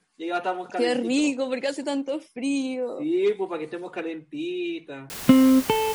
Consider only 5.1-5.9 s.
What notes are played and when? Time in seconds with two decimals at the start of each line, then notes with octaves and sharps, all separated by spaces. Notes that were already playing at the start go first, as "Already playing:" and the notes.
5.29 C4
5.70 A4